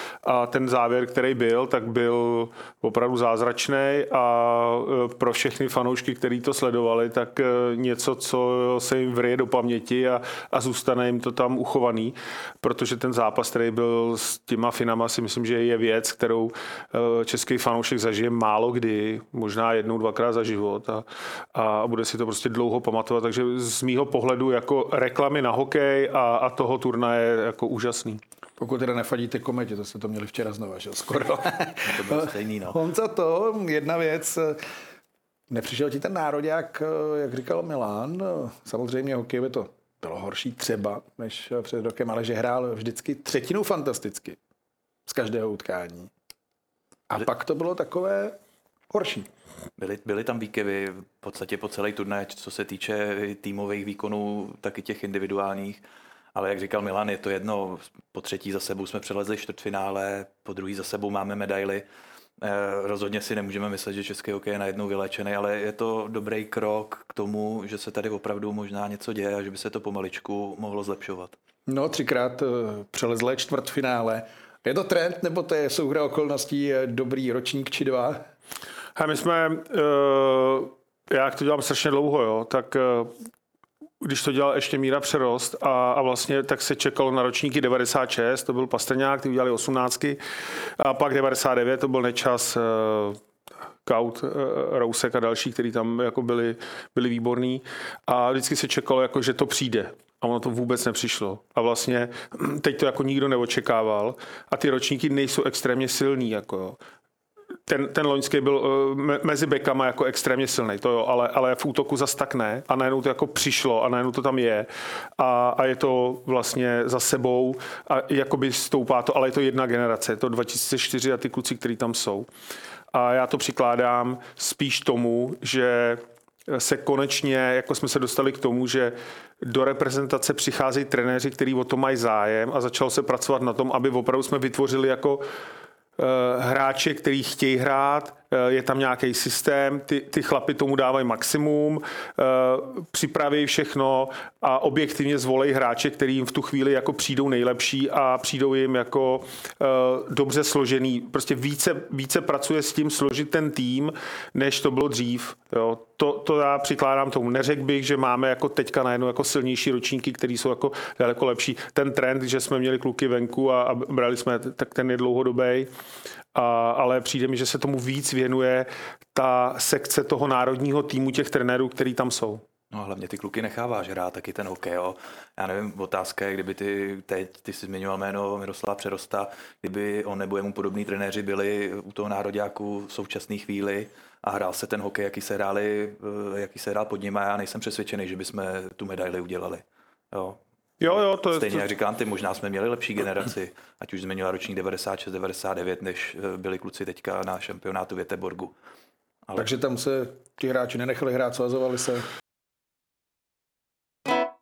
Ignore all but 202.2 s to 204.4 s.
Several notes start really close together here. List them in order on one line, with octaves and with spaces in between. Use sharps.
C#4 B3 E4